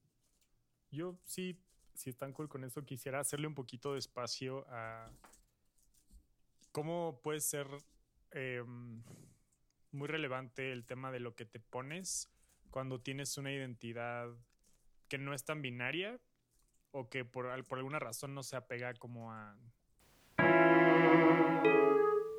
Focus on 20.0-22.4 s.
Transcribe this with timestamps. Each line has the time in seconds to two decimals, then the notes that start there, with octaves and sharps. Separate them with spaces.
20.39 E3 C#4 E4 F4
21.65 G#4 A4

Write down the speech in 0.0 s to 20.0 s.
Yo sí, si están cool con eso, quisiera hacerle un poquito de espacio a ¿Cómo puede ser em, muy relevante el tema de lo que te pones cuando tienes una identidad que no es tan binaria o que por, por alguna razón no se apega como a...